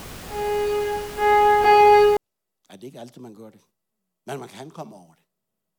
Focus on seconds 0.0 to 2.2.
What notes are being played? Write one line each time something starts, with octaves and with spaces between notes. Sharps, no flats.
G#4
G#4
G#4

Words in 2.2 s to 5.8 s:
Er det ikke altid, man gør det? Men man kan komme over det.